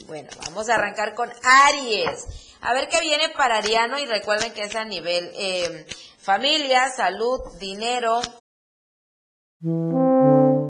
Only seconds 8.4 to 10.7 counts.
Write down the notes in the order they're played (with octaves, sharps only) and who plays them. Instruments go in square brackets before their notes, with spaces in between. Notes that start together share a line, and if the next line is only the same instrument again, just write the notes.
[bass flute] E3
[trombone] C4
[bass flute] D3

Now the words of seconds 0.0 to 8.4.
Bueno, vamos a arrancar con Aries. A ver qué viene para Ariano y recuerden que es a nivel eh, familia, salud, dinero,